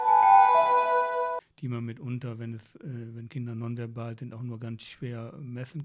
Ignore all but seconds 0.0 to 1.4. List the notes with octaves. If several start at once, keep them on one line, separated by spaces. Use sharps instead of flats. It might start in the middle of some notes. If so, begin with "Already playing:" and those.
Already playing: B4 F#5 A5
G#5
G5
E5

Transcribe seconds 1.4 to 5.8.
die man mitunter, wenn, es, äh, wenn Kinder nonverbal sind, auch nur ganz schwer messen